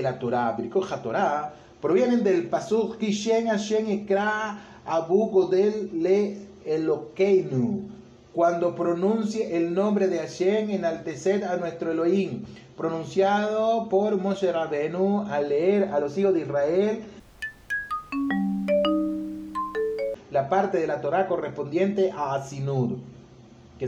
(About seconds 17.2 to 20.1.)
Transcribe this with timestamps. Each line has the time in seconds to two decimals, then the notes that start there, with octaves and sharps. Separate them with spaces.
17.42 A6
17.70 G#6
17.91 D#6
18.12 C#4
18.31 G3
18.68 D5
18.85 D#4
19.55 C6
19.75 A4
19.99 C#5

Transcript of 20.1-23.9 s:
la parte de la Torá correspondiente a Asinud que